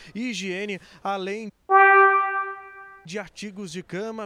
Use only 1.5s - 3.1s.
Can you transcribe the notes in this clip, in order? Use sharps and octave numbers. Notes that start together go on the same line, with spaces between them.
G4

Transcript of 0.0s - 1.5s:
higiene, além